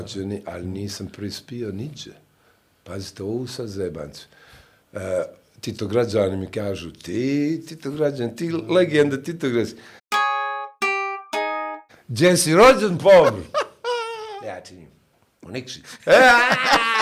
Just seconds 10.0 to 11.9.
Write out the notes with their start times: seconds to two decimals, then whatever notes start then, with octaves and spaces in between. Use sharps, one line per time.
10.12 G#4 C#5
10.82 G4
11.33 D#4 G#4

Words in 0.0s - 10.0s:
rođeni, ali nisam prispio niđe. Pazite, ovu sad zebancu. E, Tito građani mi kažu, ti, Tito građani, ti legenda Tito građani,